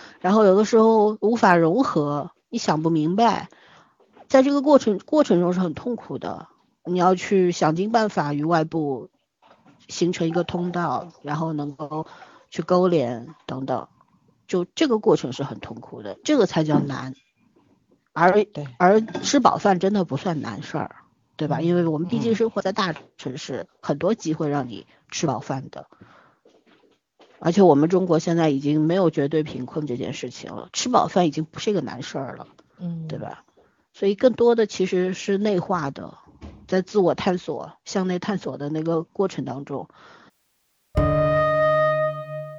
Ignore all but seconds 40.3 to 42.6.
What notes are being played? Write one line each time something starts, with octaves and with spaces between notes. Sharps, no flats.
D3 D#5